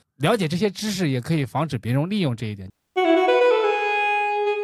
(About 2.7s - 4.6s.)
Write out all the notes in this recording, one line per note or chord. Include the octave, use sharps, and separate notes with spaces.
F#4
E4
F#4
B4
B4
A4
G#4
G#4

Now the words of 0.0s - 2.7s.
了解这些知识，也可以防止别人利用这一点。